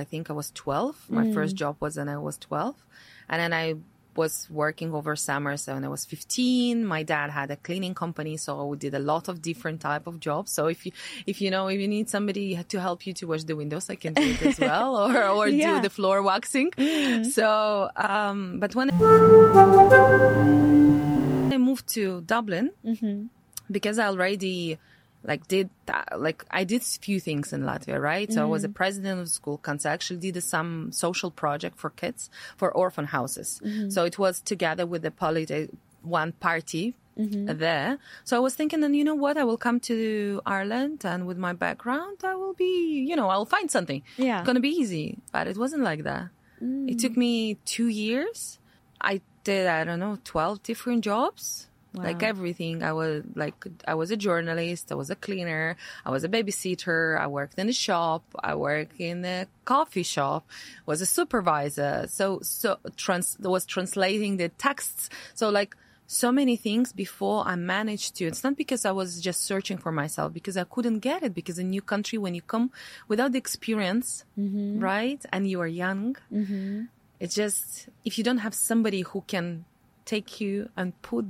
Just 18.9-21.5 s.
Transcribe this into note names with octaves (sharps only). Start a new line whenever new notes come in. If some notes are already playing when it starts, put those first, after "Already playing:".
Already playing: F3
A2 A4
G3
G3 G4
G4
A2
C5
D3
D4
D4
D3
C4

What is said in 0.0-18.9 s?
I think I was 12. My mm. first job was when I was 12. And then I was working over summer. So when I was 15, my dad had a cleaning company. So we did a lot of different type of jobs. So if you, if you know, if you need somebody to help you to wash the windows, I can do it as well or, or yeah. do the floor waxing. Mm-hmm. So, um, but when